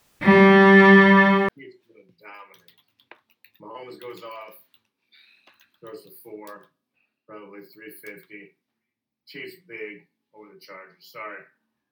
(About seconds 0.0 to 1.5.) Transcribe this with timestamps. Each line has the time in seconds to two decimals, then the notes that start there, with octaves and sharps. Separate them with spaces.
0.23 G3